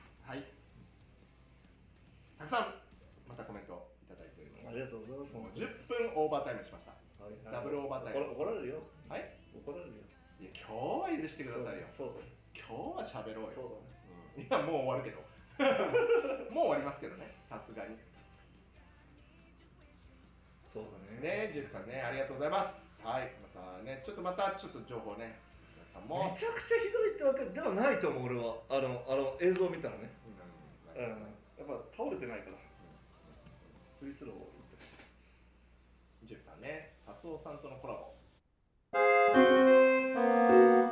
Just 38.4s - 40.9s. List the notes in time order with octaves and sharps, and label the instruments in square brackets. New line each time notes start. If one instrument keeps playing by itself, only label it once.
[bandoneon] G#4 C5 F5
[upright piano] C4 [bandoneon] F#4 G6
[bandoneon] C5
A#3 B3
[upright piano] F#4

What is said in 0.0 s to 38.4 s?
はい。たくさんまたコメントいただいております。ありがとうございます。もう10分オーバータイムしました。はいはい。ダブルオーバータイム。怒られるよ。はい。怒られるよ。いや今日は許してくださいよ。そうだね。今日は喋ろうよ。そうだね。うん。いやもう終わるけど。もう終わりますけどね。さすがに。そうだね。ねジュークさんねありがとうございます。はい。またねちょっとまたちょっと情報ねもめちゃくちゃひどいってわけではないと思う俺は。あのあの映像見たらね。ううん。んやっぱ倒れてないから。フリースローをジュークさんね達夫さんとのコラボ。